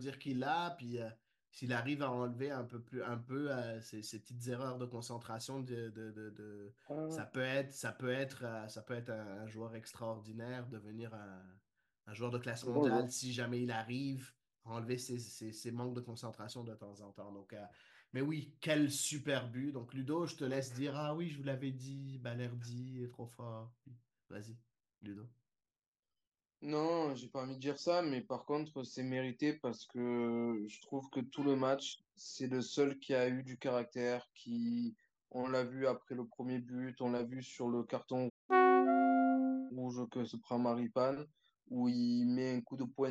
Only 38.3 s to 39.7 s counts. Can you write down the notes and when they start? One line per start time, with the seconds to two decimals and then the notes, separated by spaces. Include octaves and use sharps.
38.51 C4 F#4
38.87 F5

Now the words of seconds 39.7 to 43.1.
rouge que se prend Maripane, où il met un coup de poing